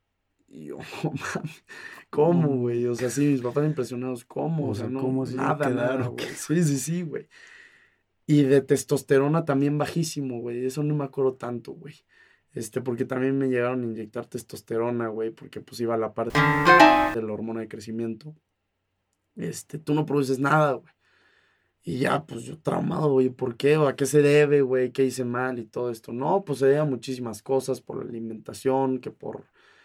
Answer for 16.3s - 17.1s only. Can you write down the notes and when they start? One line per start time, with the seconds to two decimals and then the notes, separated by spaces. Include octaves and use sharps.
16.35 D3 D#3 C#4
16.65 F3 F4 C5 F#5
16.79 C4 D#4 D5 E5 G#5 A5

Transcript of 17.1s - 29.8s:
de la hormona de crecimiento. Este, tú no produces nada, güey. Y ya, pues yo traumado, güey, ¿por qué? ¿A qué se debe, güey? ¿Qué hice mal y todo esto? No, pues se debe a muchísimas cosas, por la alimentación, que por...